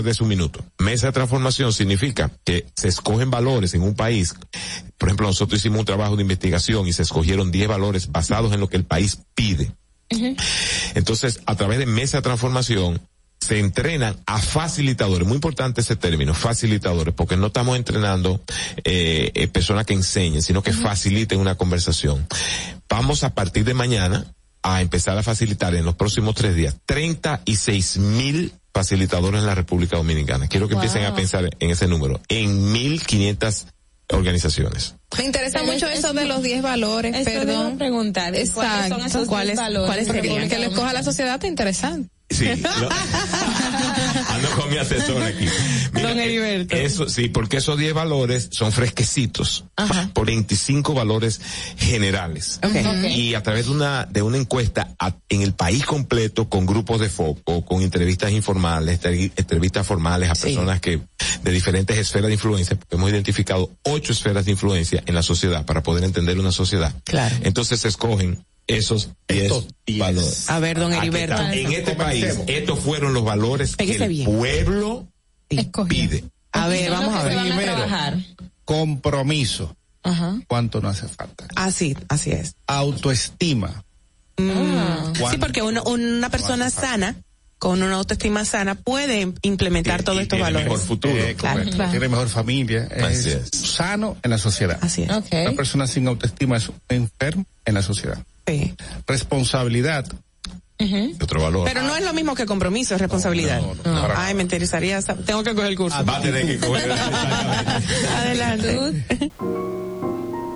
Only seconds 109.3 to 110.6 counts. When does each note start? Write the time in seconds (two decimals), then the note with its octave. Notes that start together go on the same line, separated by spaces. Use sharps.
109.39 A#2 F#3 A#3 D#4 C6
109.55 C#6
110.02 A#2 F3 C4 D#4 C6
110.33 A#5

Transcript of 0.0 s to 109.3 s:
de eso un minuto. Mesa de transformación significa que se escogen valores en un país. Por ejemplo, nosotros hicimos un trabajo de investigación y se escogieron 10 valores basados en lo que el país pide. Entonces, a través de mesa de transformación, se entrenan a facilitadores, muy importante ese término, facilitadores, porque no estamos entrenando eh, eh, personas que enseñen, sino que faciliten una conversación. Vamos a partir de mañana a empezar a facilitar en los próximos tres días 36 mil facilitadores en la República Dominicana. Quiero que Wow. empiecen a pensar en ese número, en 1.500 organizaciones. Me interesa mucho eso de los 10 valores, Eso perdón. a preguntar, ¿cuáles son Exacto. esos 10 ¿Cuáles, valores cuáles Que le escoja la sociedad está interesante. Sí. lo- Ando con mi asesor aquí. Mira, Don Heriberto. Eso, sí, porque esos 10 valores son fresquecitos. Por 25 valores generales. Ok. Ok. Y a través de una, de una encuesta a- en el país completo con grupos de foco, con entrevistas informales, entre- entrevistas formales a Sí. personas que, de diferentes esferas de influencia, porque hemos identificado ocho esferas de influencia en la sociedad para poder entender una sociedad. Claro. Entonces se escogen esos 10 Estos 10. valores. A ver, don Heriberto. En este país, estos fueron los valores que el bien. pueblo pide. A ver, vamos a ver. Primero. trabajar. Compromiso. Ajá. ¿Cuánto no hace falta? Así, así es. Autoestima. Mm. Sí, ¿Cuánto? porque uno- una persona sana, con una autoestima sana, puede implementar todos Y estos tiene valores. mejor futuro. Eh, Claro, correcto. claro. Tiene mejor familia. Así Es, es. sano en la sociedad. Así es. Una persona sin autoestima es un enfermo en la sociedad. Sí. Responsabilidad. Otro valor. Pero no es lo mismo que compromiso, es responsabilidad. No, no, no, para Ay, me interesaría. Tengo que coger el curso. Va a tener que coger Adelante.